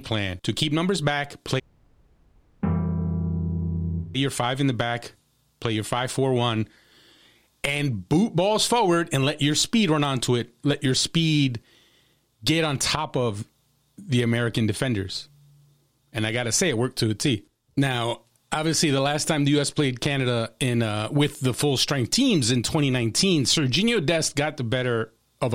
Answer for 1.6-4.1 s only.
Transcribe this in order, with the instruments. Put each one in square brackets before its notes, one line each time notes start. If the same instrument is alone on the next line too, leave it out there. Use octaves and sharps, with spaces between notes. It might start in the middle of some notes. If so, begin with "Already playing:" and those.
[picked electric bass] F2 E3 G3